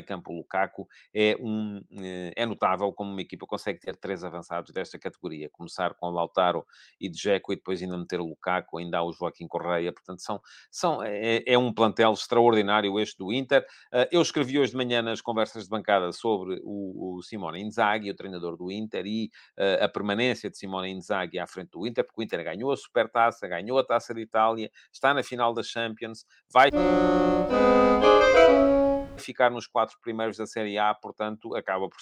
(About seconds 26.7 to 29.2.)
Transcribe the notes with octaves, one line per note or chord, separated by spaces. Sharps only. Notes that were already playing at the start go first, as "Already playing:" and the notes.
F3 F#3 D4
G#3 B3 C4 B4
D4 D#4 G#4 C5
C5
E4 G#4 B4 F5
C#4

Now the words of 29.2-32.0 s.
ficar nos quatro primeiros da Série A, portanto, acaba por